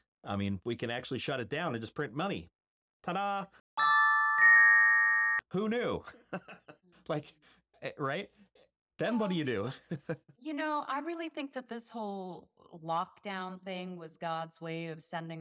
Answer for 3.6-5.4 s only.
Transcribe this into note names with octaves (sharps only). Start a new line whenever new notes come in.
A5 D6 E6 A6
A#6 C#7
G#6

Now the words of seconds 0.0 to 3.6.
I mean we can actually shut it down and just print money. Ta-da!